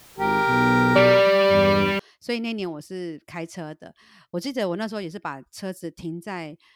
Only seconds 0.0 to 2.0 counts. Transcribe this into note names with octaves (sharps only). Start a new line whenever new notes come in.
G#1 G4 A#4
B1 B2
G3 D5
E2 G2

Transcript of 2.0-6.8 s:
所以那年我是开车的。我记得我那时候也是把车子停在